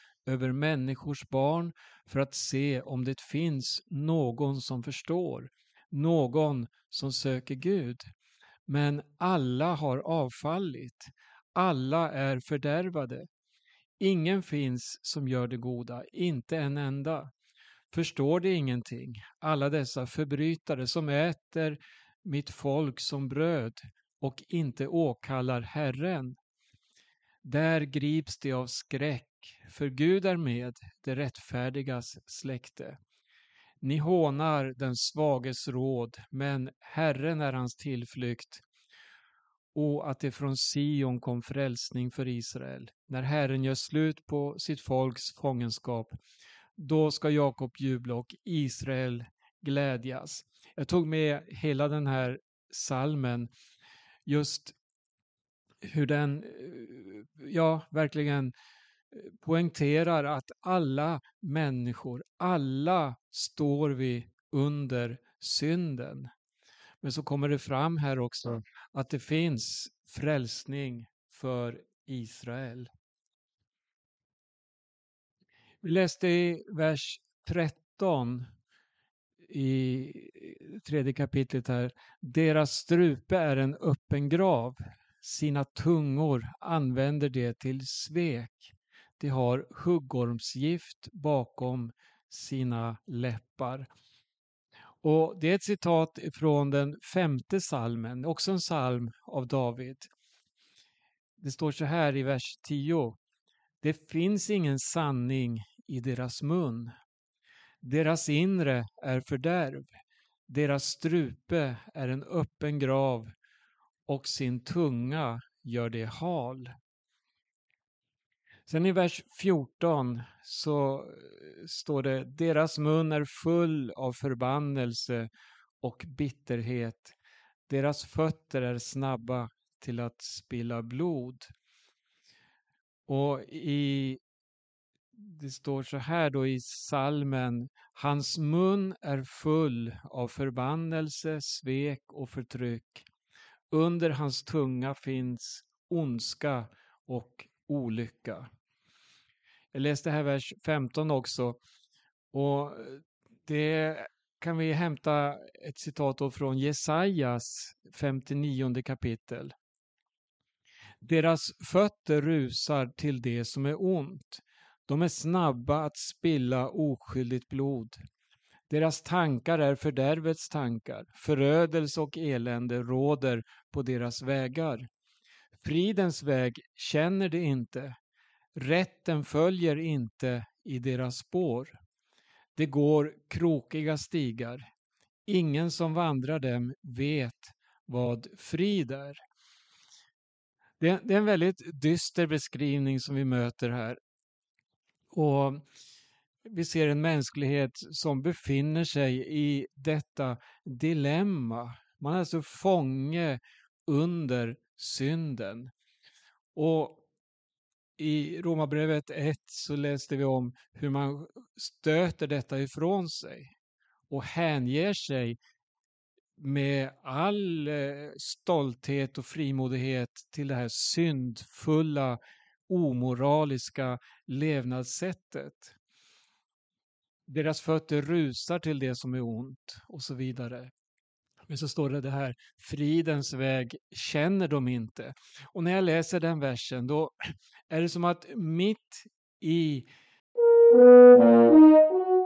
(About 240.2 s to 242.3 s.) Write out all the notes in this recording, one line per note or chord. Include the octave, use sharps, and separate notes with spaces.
A#4
B3
A#2
D#4
F#4